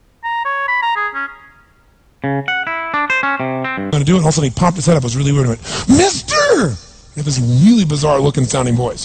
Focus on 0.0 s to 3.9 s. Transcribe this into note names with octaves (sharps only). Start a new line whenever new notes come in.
A#5
C#5
B5
A#5
G#4
C#4
C#3
F#5
E4
D4
C5
C#4
C3
C4
G2